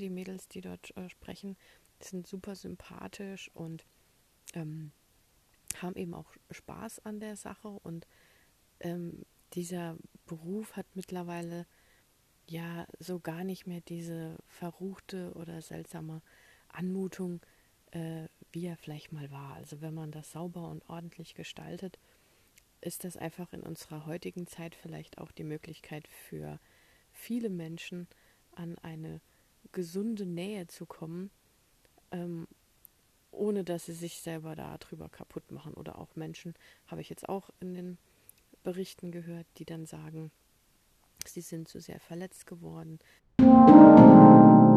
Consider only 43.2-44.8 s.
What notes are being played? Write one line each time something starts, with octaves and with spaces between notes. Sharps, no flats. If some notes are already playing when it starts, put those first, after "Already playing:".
A#3 C4
G#3 D4 D#4 A#4
B2 D#3 F#3 G#3 A3 C4